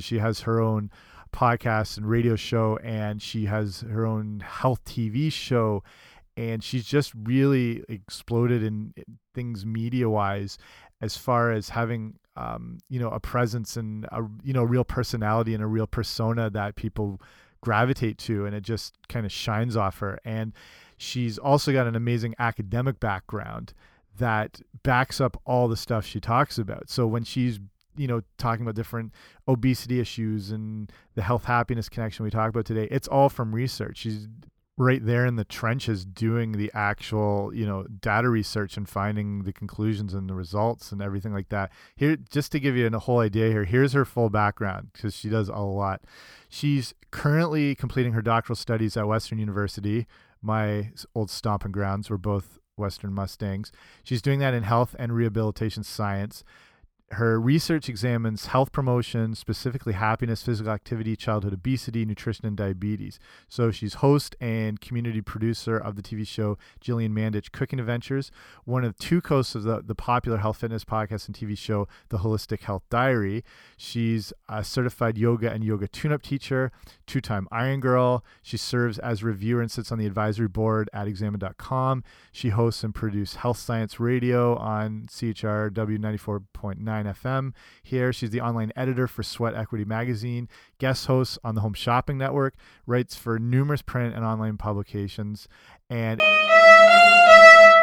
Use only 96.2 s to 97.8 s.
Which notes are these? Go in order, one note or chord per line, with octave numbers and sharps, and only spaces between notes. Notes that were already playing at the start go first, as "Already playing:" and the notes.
Already playing: D#5
E5
F5
E5